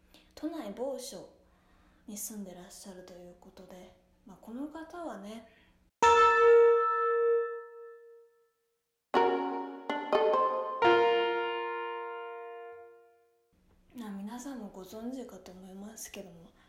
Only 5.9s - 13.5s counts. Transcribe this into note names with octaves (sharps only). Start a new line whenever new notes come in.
A#4 E6 A6
C#4 F#4 A#4
D4
A4 D#5
C5
F4 A#4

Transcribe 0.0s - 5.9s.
都内某所に住んでらっしゃるということで、まあ、この方はね